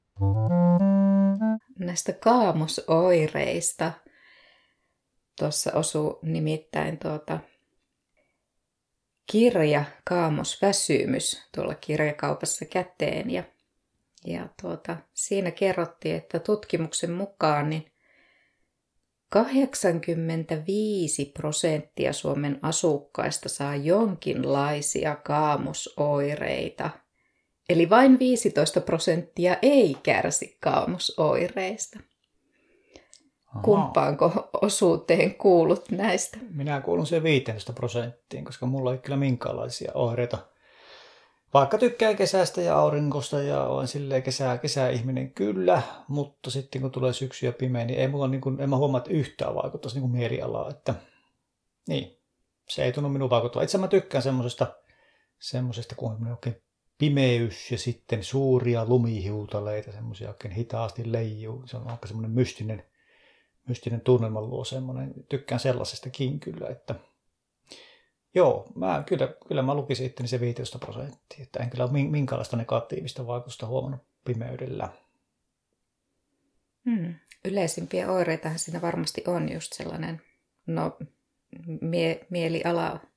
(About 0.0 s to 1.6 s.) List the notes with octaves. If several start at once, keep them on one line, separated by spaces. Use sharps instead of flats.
G2
A2
F3
G3
A3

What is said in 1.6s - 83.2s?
näistä kaamosoireista– Tuossa osuu nimittäin tuota, kirja Kaamos väsymys tuolla kirjakaupassa käteen ja, ja tuota, siinä kerrottiin, että tutkimuksen mukaan niin 85 prosenttia Suomen asukkaista saa jonkinlaisia kaamosoireita. Eli vain 15 prosenttia ei kärsi kaamosoireista. Kumpaanko osuuteen kuulut näistä? Minä kuulun se 15 prosenttiin, koska mulla ei kyllä minkäänlaisia oireita. Vaikka tykkään kesästä ja aurinkosta ja olen silleen kesä, kesäihminen kyllä, mutta sitten kun tulee syksy ja pimeä, niin ei mulla niin kuin, en mä huomaa, että yhtään vaikuttaisi niin mielialaa. Että, niin, se ei tunnu minun vaikuttavaa. Itse mä tykkään semmoisesta, semmoisesta kun oikein pimeys ja sitten suuria lumihiutaleita, semmoisia oikein hitaasti leijuu. Se on aika semmoinen mystinen, mystinen tunnelma luo semmoinen, tykkään sellaisestakin kyllä, että joo, mä, kyllä, kyllä mä lukisin itteni se 15 prosenttia, että en kyllä ole minkäänlaista negatiivista vaikutusta huomannut pimeydellä. Hmm. Yleisimpiä oireitahan siinä varmasti on just sellainen, no mie- mieliala